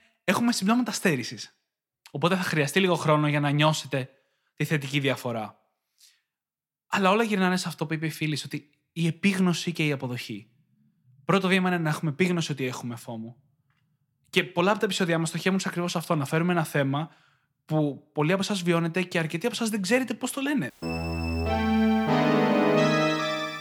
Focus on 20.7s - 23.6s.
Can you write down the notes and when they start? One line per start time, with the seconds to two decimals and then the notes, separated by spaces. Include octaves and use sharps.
20.82 E2 E7
21.46 A3 G5
22.07 D#3 G#3 A3 B3 D4 D#5
22.75 D#3 D#5 D#6 E6 G#6 B6
23.19 D6 A6